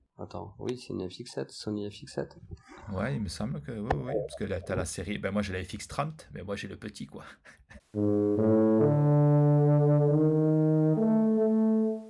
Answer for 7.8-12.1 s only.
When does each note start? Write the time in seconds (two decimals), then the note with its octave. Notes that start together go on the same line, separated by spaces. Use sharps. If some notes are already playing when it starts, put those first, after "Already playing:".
7.95 G#2
8.38 A2
8.81 D3
10.11 D#3
10.97 A3
11.40 A3